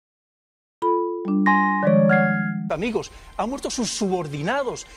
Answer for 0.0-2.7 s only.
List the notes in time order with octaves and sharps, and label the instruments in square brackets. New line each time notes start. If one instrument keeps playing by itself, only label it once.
[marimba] F4 A4 B5
G3 D4
[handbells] G#5 C6 A#6
[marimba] D#3 F3 G#3 [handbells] C#5 D5
[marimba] F#5 [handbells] F6 G#6 C7